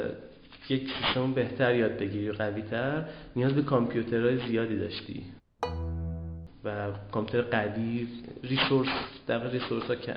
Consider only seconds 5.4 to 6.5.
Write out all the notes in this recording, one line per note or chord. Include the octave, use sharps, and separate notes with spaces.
E2 E3 B4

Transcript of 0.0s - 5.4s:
یک سیستم بهتر یاد بگیری و قوی تر نیاز به کامپیوترهای زیادی داشتی.